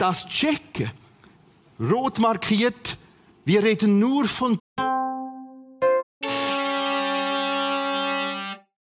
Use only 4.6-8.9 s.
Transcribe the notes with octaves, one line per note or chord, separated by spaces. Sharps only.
C4
F4 C5
A#2 C#4 A4
G3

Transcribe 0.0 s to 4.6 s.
das checke, rot markiert, wir reden nur von